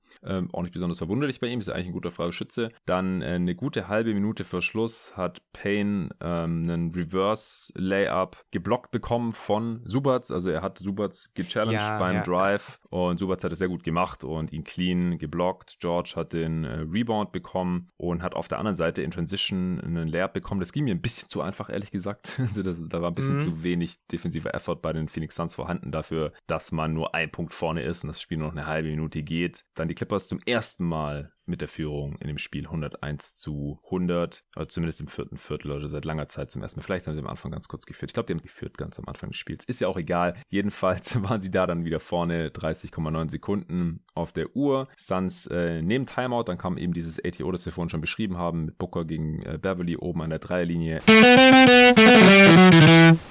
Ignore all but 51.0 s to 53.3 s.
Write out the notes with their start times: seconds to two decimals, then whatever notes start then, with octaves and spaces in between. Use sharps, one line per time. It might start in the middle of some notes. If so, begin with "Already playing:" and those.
51.09 A3
51.23 B3
51.37 C4
51.53 C4
51.67 B3
51.97 A3
52.06 B3
52.15 A3
52.21 F#3
52.27 G3
52.47 E3
52.57 F#3
52.72 E3
52.81 D#3
52.87 E3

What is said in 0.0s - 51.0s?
Ähm, auch nicht besonders verwunderlich bei ihm, ist eigentlich ein guter freier Schütze. Dann äh, eine gute halbe Minute vor Schluss hat Payne ähm, einen Reverse Layup geblockt bekommen von Subats. Also er hat Subats gechallenged ja, beim ja. Drive und Subats hat es sehr gut gemacht und ihn clean geblockt. George hat den äh, Rebound bekommen und hat auf der anderen Seite in Transition einen Layup bekommen. Das ging mir ein bisschen zu einfach, ehrlich gesagt. also das, da war ein bisschen mhm. zu wenig defensiver Effort bei den Phoenix Suns vorhanden dafür, dass man nur ein Punkt vorne ist und das Spiel nur noch eine halbe Minute geht. Dann die Clippers zum ersten Mal mit der Führung in dem Spiel 101 zu 100, also zumindest im vierten Viertel oder seit langer Zeit zum ersten Mal. Vielleicht haben sie am Anfang ganz kurz geführt. Ich glaube, die haben geführt ganz am Anfang des Spiels. Ist ja auch egal. Jedenfalls waren sie da dann wieder vorne, 30,9 Sekunden auf der Uhr. Suns äh, nehmen Timeout, dann kam eben dieses ATO, das wir vorhin schon beschrieben haben, mit Booker gegen äh, Beverly oben an der Dreierlinie.